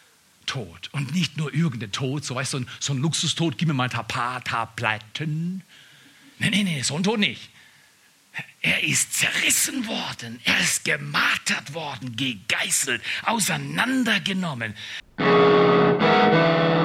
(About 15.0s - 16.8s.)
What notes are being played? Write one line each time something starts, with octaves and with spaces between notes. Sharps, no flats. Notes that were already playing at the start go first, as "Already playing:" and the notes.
F2 C#3
G#2 E3 B3 E4 A#4 F#5
D3 E3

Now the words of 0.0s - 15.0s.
Tod. Und nicht nur irgendein Tod, so weißt so ein, so ein Luxustod, gib mir mal ein paar Tabletten. Nein, nein, nein, so ein Tod nicht. Er ist zerrissen worden, er ist gemartert worden, gegeißelt, auseinandergenommen,